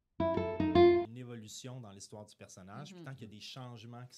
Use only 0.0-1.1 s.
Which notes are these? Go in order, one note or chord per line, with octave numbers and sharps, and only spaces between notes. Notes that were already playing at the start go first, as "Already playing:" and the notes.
E4
A4
D#4
F4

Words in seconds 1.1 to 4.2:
a une évolution dans l'histoire du personnage, puis tant qu'il y a des changements qui